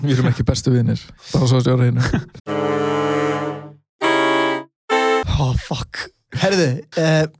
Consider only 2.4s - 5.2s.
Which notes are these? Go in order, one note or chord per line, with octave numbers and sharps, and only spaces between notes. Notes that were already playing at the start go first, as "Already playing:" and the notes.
G#2 D3
C#3 C#4 D#4 E4 G4
C4 E4 A4